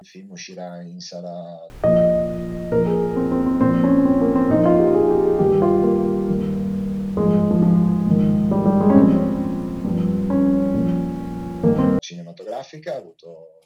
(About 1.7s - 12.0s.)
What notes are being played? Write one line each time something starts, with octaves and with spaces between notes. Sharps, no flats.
A#2 F3 D#5
A#2 F3 A#4
G#4
C4
C4
C4
A#2 F3 C4
C#4
C4
A#3
C4
A#2 F3 D#4
F4
G4
G#4
G4
G#4
G2 D#3 G4
F4
A#3
G2 D#3
G#2 F3 G#3
F3
F3
G#2 D#3
G3
G3
G#3
C#4
A#2 F3 C4
G2 F3
C#4
A#2 F3
G2 D#3 A#3
C4